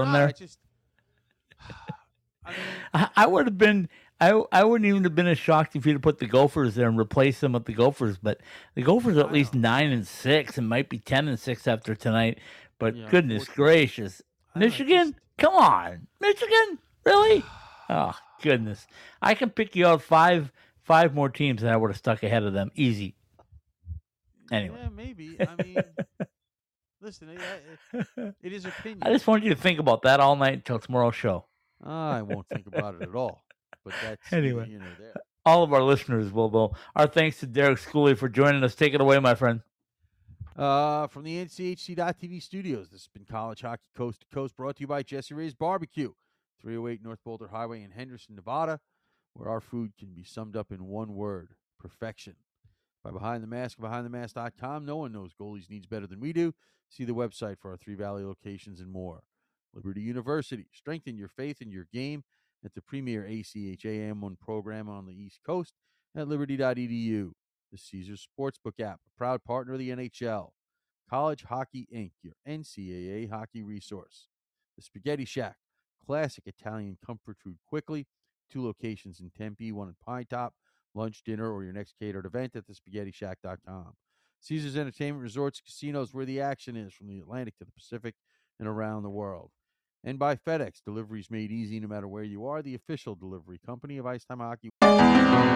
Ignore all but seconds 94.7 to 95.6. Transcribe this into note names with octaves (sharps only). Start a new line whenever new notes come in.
G#3 D5
E2
C4
B2